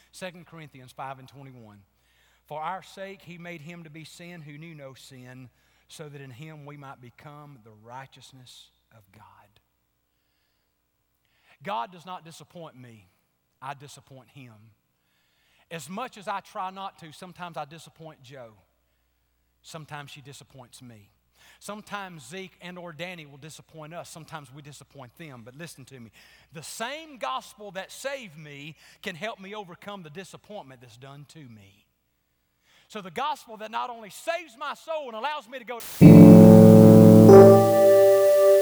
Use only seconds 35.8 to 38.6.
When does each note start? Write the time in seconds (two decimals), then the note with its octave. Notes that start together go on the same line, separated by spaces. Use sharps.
36.02 A2 D#3 F3 D4
37.29 G4 D5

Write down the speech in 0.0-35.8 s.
2 Corinthians 5 and 21. For our sake, he made him to be sin who knew no sin, so that in him we might become the righteousness of God. God does not disappoint me, I disappoint him. As much as I try not to, sometimes I disappoint Joe. Sometimes she disappoints me. Sometimes Zeke and or Danny will disappoint us. Sometimes we disappoint them. But listen to me. The same gospel that saved me can help me overcome the disappointment that's done to me. So the gospel that not only saves my soul and allows me to go